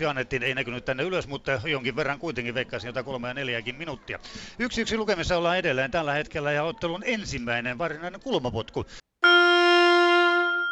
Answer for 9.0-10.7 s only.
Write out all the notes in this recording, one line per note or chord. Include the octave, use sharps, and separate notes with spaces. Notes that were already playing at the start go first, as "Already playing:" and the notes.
F4 F6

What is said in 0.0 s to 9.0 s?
annettiin. Ei näkynyt tänne ylös, mutta jonkin verran kuitenkin veikkaisin jotain kolme ja neljäkin minuuttia. Yksi yksi lukemissa ollaan edelleen tällä hetkellä ja ottelun ensimmäinen varsinainen kulmapotku